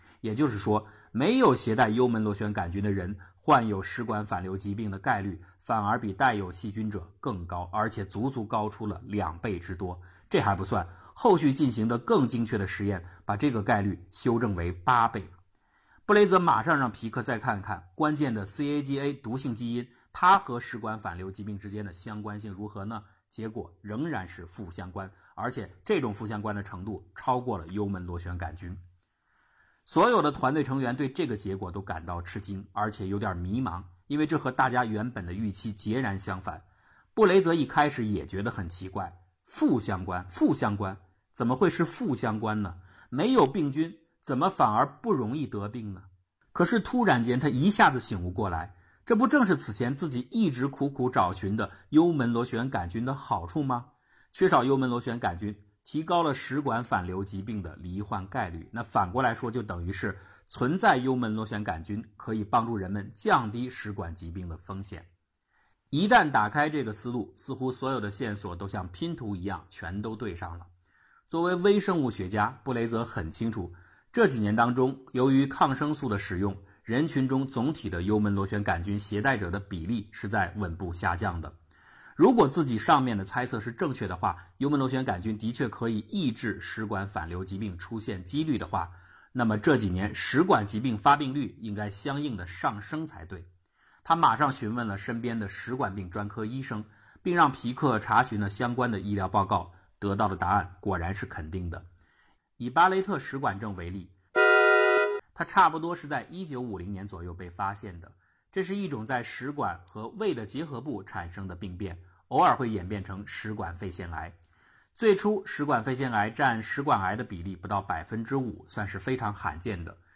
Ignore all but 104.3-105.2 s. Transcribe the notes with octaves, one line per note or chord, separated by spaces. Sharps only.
F#4 G#4 B4 D#5 F6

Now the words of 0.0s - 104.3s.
也就是说，没有携带幽门螺旋杆菌的人患有食管反流疾病的概率，反而比带有细菌者更高，而且足足高出了两倍之多。这还不算，后续进行的更精确的实验，把这个概率修正为八倍。布雷泽马上让皮克再看看关键的 CAGA 毒性基因。它和食管反流疾病之间的相关性如何呢？结果仍然是负相关，而且这种负相关的程度超过了幽门螺旋杆菌。所有的团队成员对这个结果都感到吃惊，而且有点迷茫，因为这和大家原本的预期截然相反。布雷泽一开始也觉得很奇怪，负相关，负相关，怎么会是负相关呢？没有病菌，怎么反而不容易得病呢？可是突然间，他一下子醒悟过来。这不正是此前自己一直苦苦找寻的幽门螺旋杆菌的好处吗？缺少幽门螺旋杆菌，提高了食管反流疾病的罹患概率。那反过来说，就等于是存在幽门螺旋杆菌可以帮助人们降低食管疾病的风险。一旦打开这个思路，似乎所有的线索都像拼图一样全都对上了。作为微生物学家，布雷泽很清楚，这几年当中，由于抗生素的使用。人群中总体的幽门螺旋杆菌携带者的比例是在稳步下降的。如果自己上面的猜测是正确的话，幽门螺旋杆菌的确可以抑制食管反流疾病出现几率的话，那么这几年食管疾病发病率应该相应的上升才对。他马上询问了身边的食管病专科医生，并让皮克查询了相关的医疗报告，得到的答案果然是肯定的。以巴雷特食管症为例。